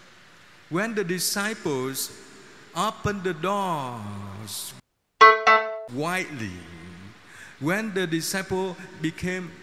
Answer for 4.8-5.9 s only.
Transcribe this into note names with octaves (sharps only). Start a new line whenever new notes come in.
A3
A3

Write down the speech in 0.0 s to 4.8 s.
When the disciples opened the doors